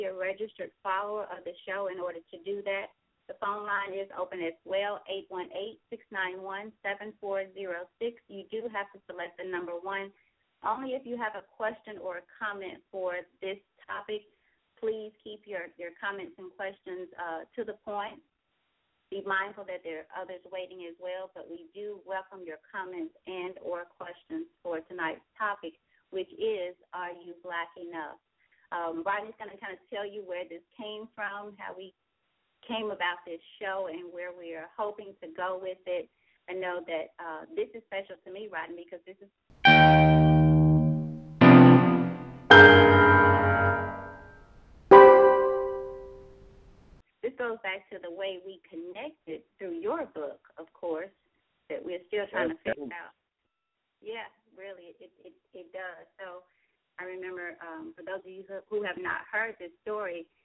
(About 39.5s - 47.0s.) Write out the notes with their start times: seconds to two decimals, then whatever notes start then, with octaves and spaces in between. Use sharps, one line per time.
39.65 D#2 G5
41.41 C3 F3 B3 D4
42.50 F#1 G2 G#4 A#4 G6 G7
44.91 G4 C5 B5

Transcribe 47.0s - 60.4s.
this goes back to the way we connected through your book, of course, that we're still trying to figure out. Yeah, really, it it it does. So I remember um, for those of you who, have not heard this story,